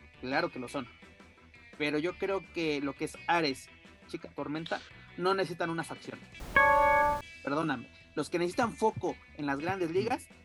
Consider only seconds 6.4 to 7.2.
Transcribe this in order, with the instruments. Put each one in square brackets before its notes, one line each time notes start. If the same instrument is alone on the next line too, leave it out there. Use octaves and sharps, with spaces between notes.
[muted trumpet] D4 [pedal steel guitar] C#5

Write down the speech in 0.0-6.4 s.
Claro que lo son. Pero yo creo que lo que es Ares, Chica Tormenta, no necesitan una facción.